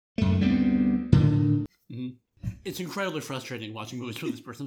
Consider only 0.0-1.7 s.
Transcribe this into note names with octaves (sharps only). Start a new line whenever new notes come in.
F#2 A3
D2 G3 B3 C4
A2 D3 D#3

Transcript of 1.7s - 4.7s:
Mm-hmm. It's incredibly frustrating watching movies with this person.